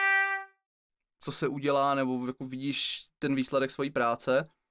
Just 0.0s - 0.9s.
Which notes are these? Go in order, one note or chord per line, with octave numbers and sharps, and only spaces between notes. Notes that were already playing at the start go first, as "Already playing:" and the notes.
Already playing: G4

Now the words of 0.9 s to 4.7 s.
co se udělá, nebo jako vidíš ten výsledek své práce